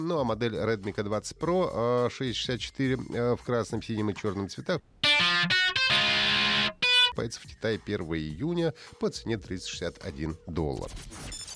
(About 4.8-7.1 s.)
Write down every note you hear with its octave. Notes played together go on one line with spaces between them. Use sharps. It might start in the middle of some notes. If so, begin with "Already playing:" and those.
D4
F3
F#4
C5
G#3 F4
B4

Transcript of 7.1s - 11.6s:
появится в Китае 1 июня по цене 361 доллар.